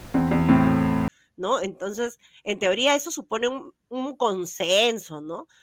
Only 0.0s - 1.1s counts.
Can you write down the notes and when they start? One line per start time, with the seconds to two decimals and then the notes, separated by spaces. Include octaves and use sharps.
0.14 E2 C4
0.31 E2
0.49 A2 C4
0.66 A2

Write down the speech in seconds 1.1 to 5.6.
¿No? Entonces, en teoría eso supone un, consenso, ¿no?